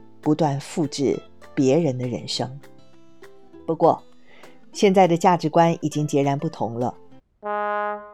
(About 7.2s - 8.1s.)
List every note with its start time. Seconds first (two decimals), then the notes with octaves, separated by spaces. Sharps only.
7.45 G#3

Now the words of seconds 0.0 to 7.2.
不断复制别人的人生。不过，现在的价值观已经截然不同了。